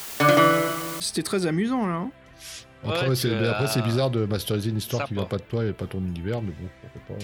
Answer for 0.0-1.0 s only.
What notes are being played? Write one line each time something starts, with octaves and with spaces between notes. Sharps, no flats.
D3
F3
E3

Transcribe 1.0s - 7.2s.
C'était très amusant, là. hein. Après, Ouais, c'est mais euh, bizarre de masteriser une histoire qui vient pas de toi et pas ton univers, mais bon, pourquoi pas.